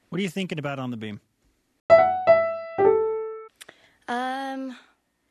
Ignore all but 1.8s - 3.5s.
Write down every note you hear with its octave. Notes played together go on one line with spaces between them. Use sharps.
E5
F#5
E5
G4
A4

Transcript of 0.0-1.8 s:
What are you thinking about on the beam?